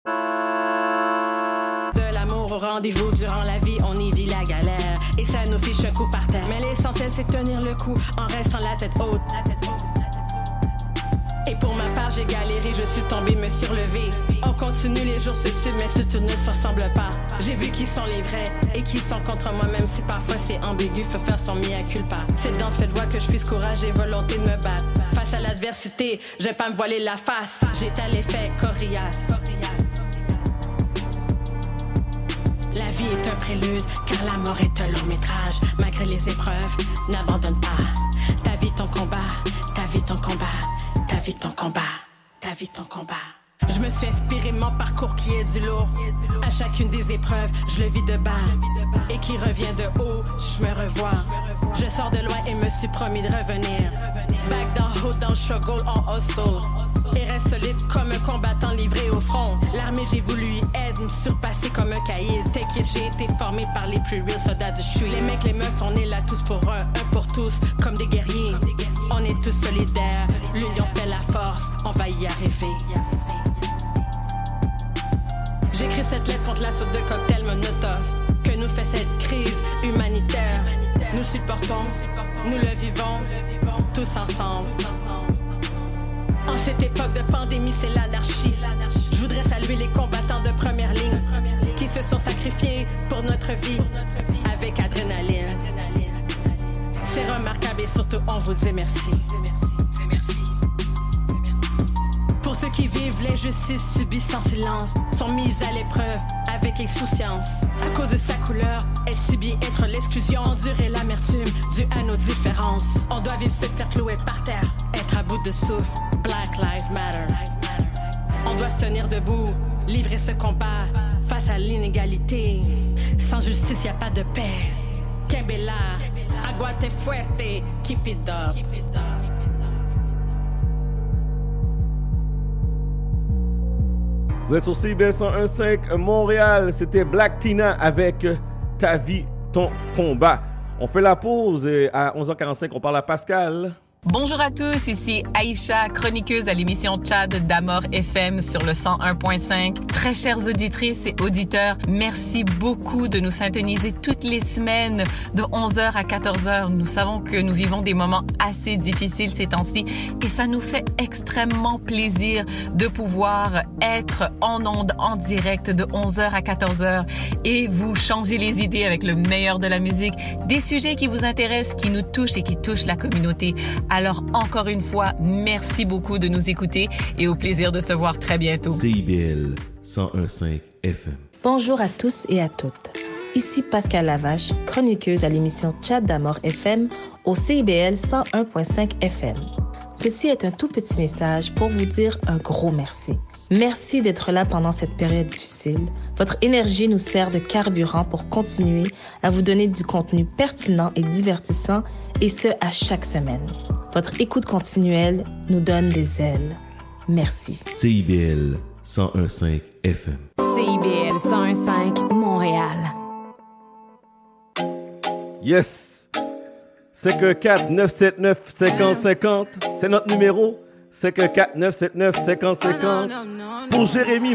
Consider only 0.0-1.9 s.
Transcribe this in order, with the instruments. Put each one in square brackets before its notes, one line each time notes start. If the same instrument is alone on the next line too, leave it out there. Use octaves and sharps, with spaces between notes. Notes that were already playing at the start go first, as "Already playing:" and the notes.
[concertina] A3 E4 F4 C#5 E6 F#6